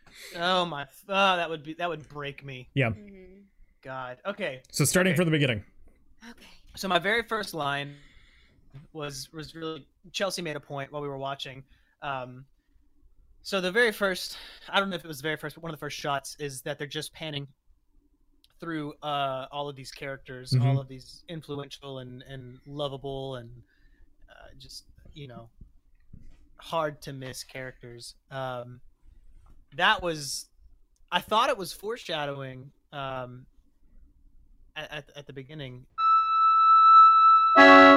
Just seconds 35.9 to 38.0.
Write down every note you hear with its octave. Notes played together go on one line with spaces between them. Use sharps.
E6
C#4 F#4 E5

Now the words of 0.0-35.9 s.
Oh my. Oh, that would be that would break me. Yeah. Mhm. God. Okay. So starting Okay. from the beginning. Okay. So my very first line was was really Chelsea made a point while we were watching. Um, so the very first, I don't know if it was the very first, but one of the first shots is that they're just panning through uh, all of these characters, Mhm. all of these influential and and lovable and uh, just you know hard to miss characters. Um, that was, I thought it was foreshadowing. Um, at, at, at the beginning.